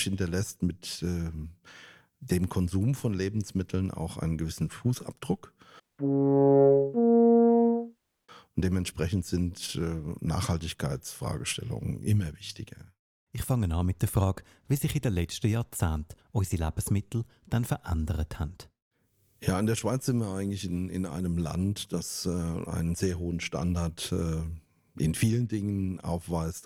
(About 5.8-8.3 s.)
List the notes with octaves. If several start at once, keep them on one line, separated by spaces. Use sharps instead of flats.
C#3
A#3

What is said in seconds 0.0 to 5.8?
hinterlässt mit ähm, dem Konsum von Lebensmitteln auch einen gewissen Fußabdruck.